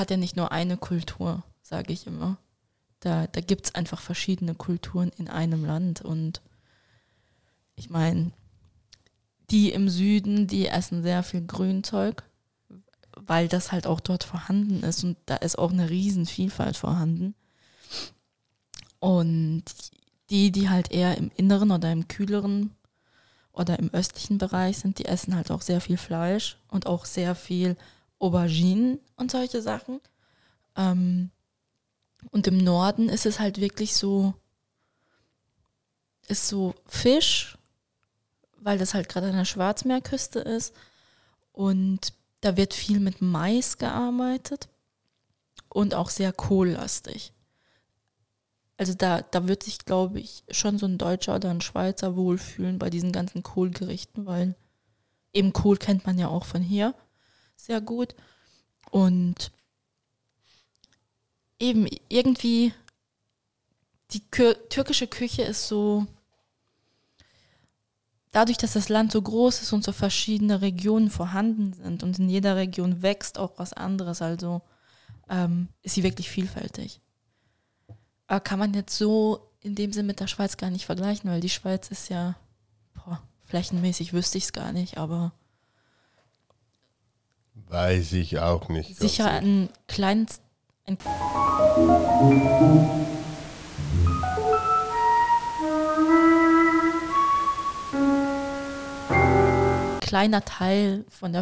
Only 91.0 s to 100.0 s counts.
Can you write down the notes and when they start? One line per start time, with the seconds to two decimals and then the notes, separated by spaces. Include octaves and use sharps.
91.06 G#5
91.21 B5
91.35 C#6
91.47 D#6
91.59 D#5
91.76 E2
91.89 F5
92.08 A#5
92.20 C#3
92.31 D7
92.45 E5
92.60 D#3
93.78 D2
93.93 F2
94.07 D#6
94.23 F#5
94.37 A4
94.53 E6
94.90 A#5
95.59 D#4
96.06 E4
97.11 C#6
97.93 C#4
99.09 F1 F#4 G4 C7